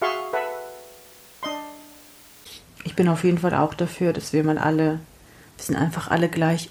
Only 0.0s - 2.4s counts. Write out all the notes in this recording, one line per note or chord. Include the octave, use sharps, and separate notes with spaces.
F#4 G#4 E5 F5 C6 C#6
A4 B4 E5 F#5
D4 D#5 C6